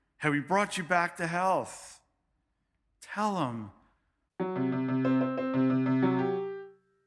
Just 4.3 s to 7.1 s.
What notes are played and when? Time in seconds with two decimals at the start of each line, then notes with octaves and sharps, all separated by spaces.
4.40 F#3
4.56 C3
4.72 C3
4.88 C3
5.05 C4
5.21 C4
5.38 C4
5.54 C3
5.70 C3
5.86 C3
6.03 F#3
6.19 G4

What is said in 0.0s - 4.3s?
how he brought you back to health. Tell them